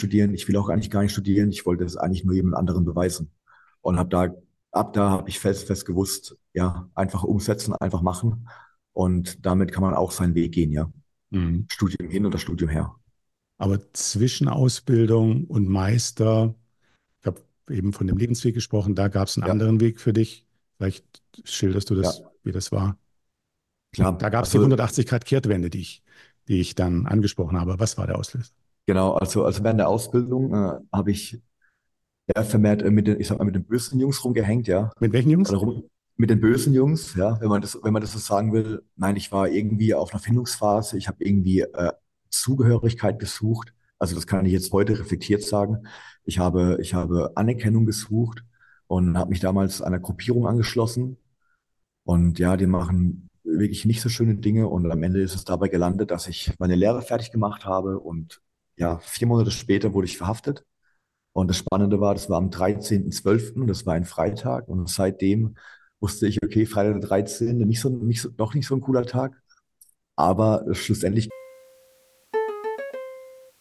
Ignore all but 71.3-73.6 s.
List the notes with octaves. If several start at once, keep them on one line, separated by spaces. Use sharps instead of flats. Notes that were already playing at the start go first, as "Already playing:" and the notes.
Already playing: C5
A4
G#4
A4
C#5
C5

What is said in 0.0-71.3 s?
studieren, ich will auch eigentlich gar nicht studieren. Ich wollte es eigentlich nur jemand anderen beweisen. Und habe da, ab da habe ich fest, fest gewusst, ja, einfach umsetzen, einfach machen. Und damit kann man auch seinen Weg gehen, ja. Mhm. Studium hin oder Studium her. Aber zwischen Ausbildung und Meister eben von dem Lebensweg gesprochen. Da gab es einen ja. anderen Weg für dich. Vielleicht schilderst du das, ja. wie das war. Klar. Da gab es also, die 180 Grad Kehrtwende, die ich, die ich dann angesprochen habe. Was war der Auslöser? Genau, also, also während der Ausbildung äh, habe ich ja, vermehrt äh, mit den, ich sag mal, mit den bösen Jungs rumgehängt, ja. Mit welchen Jungs? Also rum, mit den bösen Jungs, ja, wenn man das, wenn man das so sagen will. Nein, ich war irgendwie auf einer Findungsphase. Ich habe irgendwie äh, Zugehörigkeit gesucht. Also das kann ich jetzt heute reflektiert sagen. Ich habe, ich habe Anerkennung gesucht und habe mich damals einer Gruppierung angeschlossen. Und ja, die machen wirklich nicht so schöne Dinge. Und am Ende ist es dabei gelandet, dass ich meine Lehre fertig gemacht habe. Und ja, vier Monate später wurde ich verhaftet. Und das Spannende war, das war am 13.12., das war ein Freitag. Und seitdem wusste ich, okay, Freitag der 13., nicht so, nicht so, doch nicht so ein cooler Tag. Aber schlussendlich